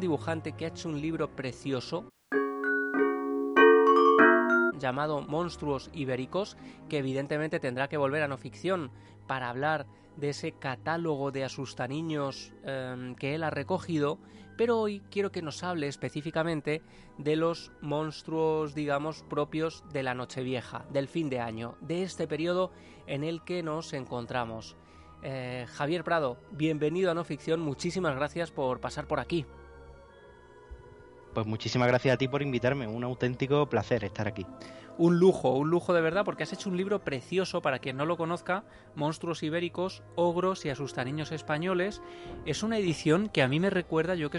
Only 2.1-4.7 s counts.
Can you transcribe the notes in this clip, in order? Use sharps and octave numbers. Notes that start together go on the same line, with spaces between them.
C#4 G#4 G#6
F#6
C#4 F4 G#4
C#4 F4 A4 C#6
C#6
D6
C#6
B3 D4 F4
F6